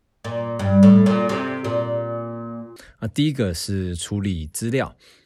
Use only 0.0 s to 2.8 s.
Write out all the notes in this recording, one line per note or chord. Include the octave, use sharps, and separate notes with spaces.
A#2
G2
A2
A#2
C3
A#2